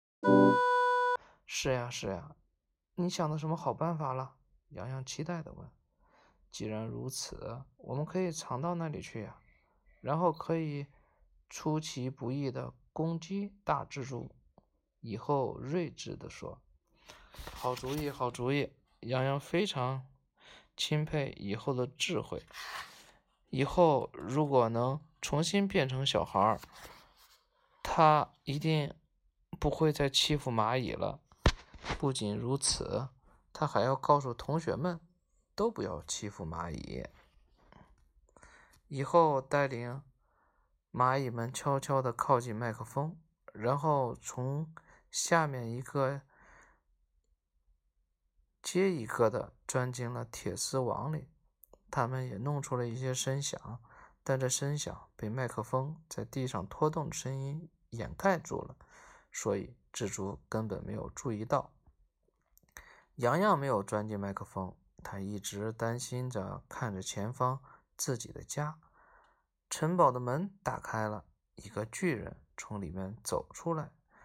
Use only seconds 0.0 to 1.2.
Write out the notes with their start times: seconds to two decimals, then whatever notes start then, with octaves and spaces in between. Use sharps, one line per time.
0.23 B2 G3 D4 B4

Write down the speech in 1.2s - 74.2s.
是呀，是呀，你想到什么好办法了？洋洋期待的问。既然如此，我们可以藏到那里去呀，然后可以出其不意的攻击大蜘蛛。以后睿智地说：“好主意，好主意。”洋洋非常钦佩以后的智慧。以后如果能重新变成小孩儿，他一定不会再欺负蚂蚁了。不仅如此，他还要告诉同学们。都不要欺负蚂蚁。以后带领蚂蚁们悄悄地靠近麦克风，然后从下面一个接一个的钻进了铁丝网里。他们也弄出了一些声响，但这声响被麦克风在地上拖动的声音掩盖住了，所以蜘蛛根本没有注意到。洋洋没有钻进麦克风。他一直担心着，看着前方自己的家。城堡的门打开了，一个巨人从里面走出来，